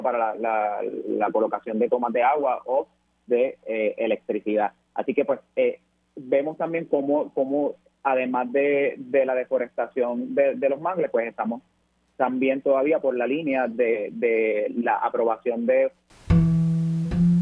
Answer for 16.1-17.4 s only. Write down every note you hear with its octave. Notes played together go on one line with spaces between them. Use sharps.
E3
F3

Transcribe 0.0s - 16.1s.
para la, la colocación de tomas de agua o de eh, electricidad. Así que pues eh, vemos también cómo, cómo además de, de la deforestación de, los mangles, pues estamos también todavía por la línea de, de la aprobación de